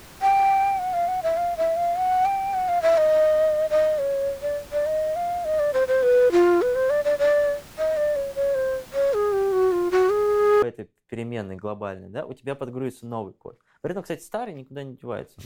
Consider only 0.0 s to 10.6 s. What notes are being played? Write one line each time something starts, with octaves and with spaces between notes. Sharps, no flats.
G5
F#5
F5
F#5
E5
F5
E5
F5
F#5
G5
F#5
F5
E5
D#5
D#5
C#5
D5
D5
D#5
F5
D#5
D5
C5
C5
B4
F4
B4
C5
D5
D5
D5
D#5
D5
C#5
C#5
C5
C#5
G#4
G4
F#4
F4
F#4
G#4